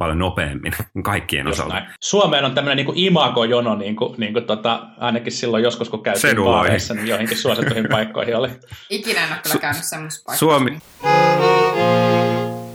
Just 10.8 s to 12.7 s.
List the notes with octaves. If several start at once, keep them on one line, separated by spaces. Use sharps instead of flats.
D3 F3 G#4 B4
F#4 A#4
A#2 F3 F4 G#4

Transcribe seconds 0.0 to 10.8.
paljon nopeammin kaikkien Just osalta. Näin. Suomeen on tämmöinen niin imago-jono, niin kuin, niin kuin tota, ainakin silloin joskus, kun käytiin baareissa, niin joihinkin suosittuihin paikkoihin oli. Ikinä en ole kyllä käynyt semmoisessa paikassa. Suomi,